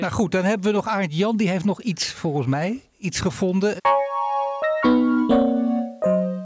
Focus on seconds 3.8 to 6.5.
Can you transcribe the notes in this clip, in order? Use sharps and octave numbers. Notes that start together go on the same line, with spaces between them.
C#5 G#5 A#5 C#6
D#5 E6 A#6
B3 D#4 B5 C#6 F6
A#3 C4 C#5 D5 F#5
F#3 C5 D#5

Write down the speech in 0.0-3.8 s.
Nou goed, dan hebben we nog Arend Jan. Die heeft nog iets, volgens mij, iets gevonden.